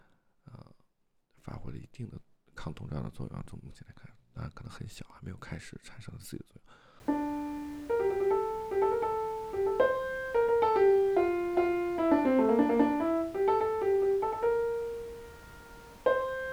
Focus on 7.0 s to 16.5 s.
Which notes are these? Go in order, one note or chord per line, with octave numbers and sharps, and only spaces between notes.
D4
A#4
G4
G4
G4
A4
G4
A4
A#4
A4
G4
A4
C5
A#4
A#4
A4
G4
F4
F4
E4
D4
C4
A3
A#3
D4
A#3
D4
E4
G4
A4
A4
G4
G4
A4
A4
A#4
C5